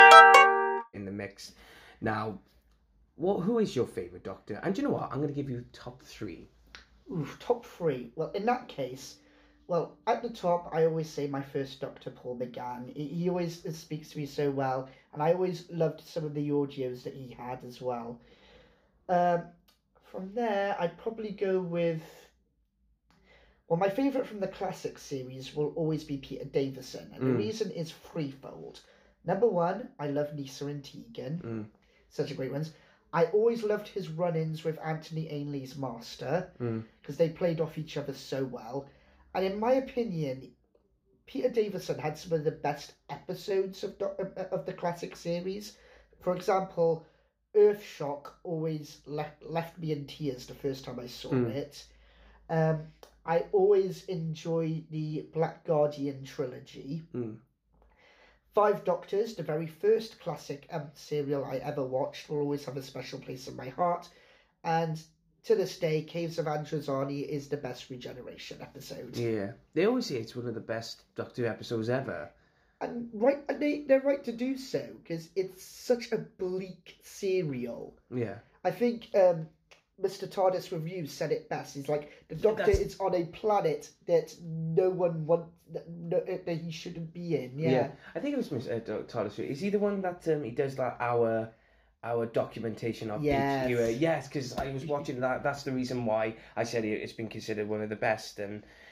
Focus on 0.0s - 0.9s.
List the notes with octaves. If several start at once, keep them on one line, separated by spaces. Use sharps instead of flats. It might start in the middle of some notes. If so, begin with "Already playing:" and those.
Already playing: A#3 G4
E5
C#5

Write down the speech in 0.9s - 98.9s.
in the mix. Now, what who is your favourite Doctor? And you know what? I'm going to give you top three. Top three. Well, in that case, well, at the top, I always say my first Doctor, Paul McGann. He, he always speaks to me so well, and I always loved some of the audios that he had as well. Um, from there, I'd probably go with. Well, my favourite from the classic series will always be Peter Davison, and the Mm. reason is threefold. Number one, I love Nyssa and Tegan, Mm. such a great ones. I always loved his run-ins with Anthony Ainley's Master Mm. because they played off each other so well. And in my opinion, Peter Davison had some of the best episodes of the, of the classic series. For example, Earthshock always left left me in tears the first time I saw Mm. it. Um, I always enjoy the Black Guardian trilogy. Mm. Five Doctors, the very first classic um, serial I ever watched, will always have a special place in my heart. And to this day, Caves of Androzani is the best regeneration episode. Yeah, they always say it's one of the best Doctor Who episodes ever. And right, and they, they're right to do so, because it's such a bleak serial. Yeah, I think um, Mr. TARDIS Review said it best. He's like, the Doctor That's- is on a planet that no one wants, that, no, that he shouldn't be in. Yeah. I think it was Mr. Uh, Doc- Is he the one that um, he does like our our documentation of Yes. each era? Yes, because I was watching that. That's the reason why I said it, it's been considered one of the best. And